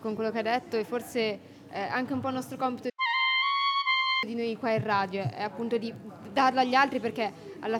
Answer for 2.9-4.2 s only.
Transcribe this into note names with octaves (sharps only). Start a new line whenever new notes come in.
C6
A#5
C6
C#6
C6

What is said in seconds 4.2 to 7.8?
di noi qua in radio è appunto di darlo agli altri perché alla